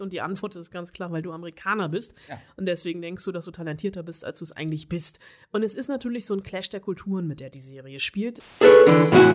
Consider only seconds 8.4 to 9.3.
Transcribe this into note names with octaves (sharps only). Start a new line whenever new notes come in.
G#4 A4 B4 C#5
D3 E3
A2 E3 F#3 E4 F#4 G#5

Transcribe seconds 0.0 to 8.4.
Und die Antwort ist ganz klar, weil du Amerikaner bist. Und deswegen denkst du, dass du talentierter bist, als du es eigentlich bist. Und es ist natürlich so ein Clash der Kulturen, mit der die Serie spielt.